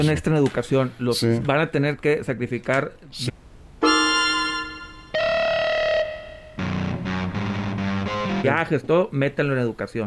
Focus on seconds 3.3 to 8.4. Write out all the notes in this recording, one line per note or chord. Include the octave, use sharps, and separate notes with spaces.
D#4 A#4 C6 D6 F6 A6
D#5 E5
F#2 B2
F#2
G#2 G3
G2
G#3 C5
G3 F4